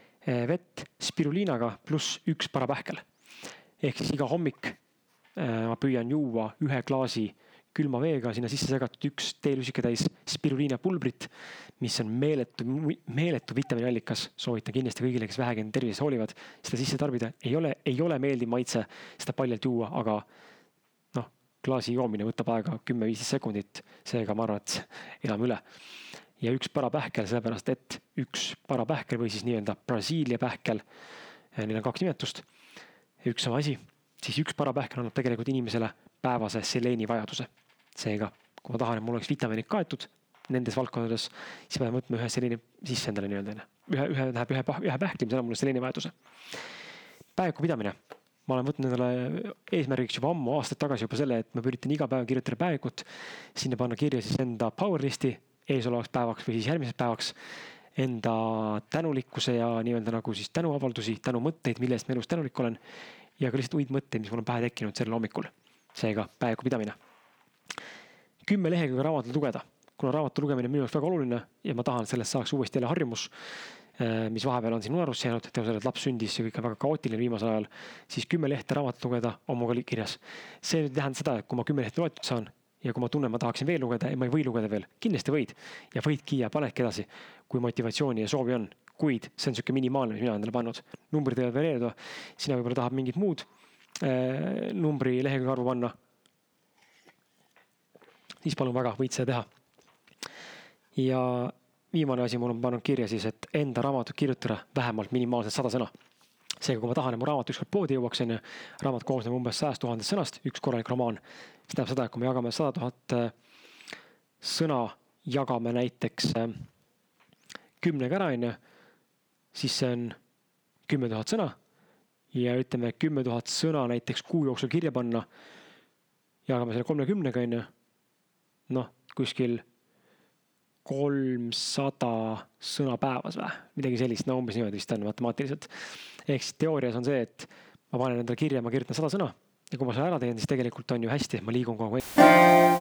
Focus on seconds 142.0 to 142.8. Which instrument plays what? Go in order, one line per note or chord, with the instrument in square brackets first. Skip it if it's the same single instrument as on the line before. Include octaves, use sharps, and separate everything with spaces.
[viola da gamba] F3 [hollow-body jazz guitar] D4 D#4 F4 [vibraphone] C5 E5 [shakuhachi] G5